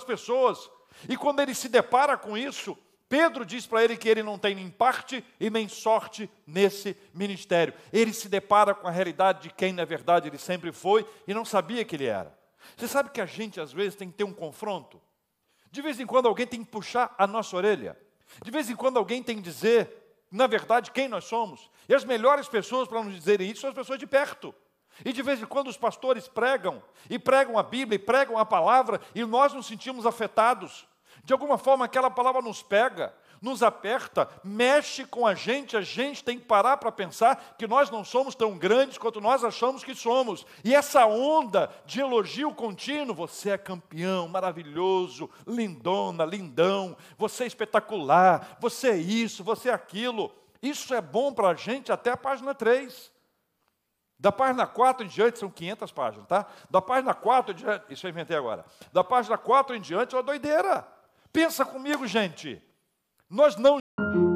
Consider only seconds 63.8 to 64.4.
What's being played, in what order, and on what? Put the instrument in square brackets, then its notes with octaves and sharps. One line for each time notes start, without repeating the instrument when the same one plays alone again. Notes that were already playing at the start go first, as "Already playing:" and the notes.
[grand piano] G#3 F6
F3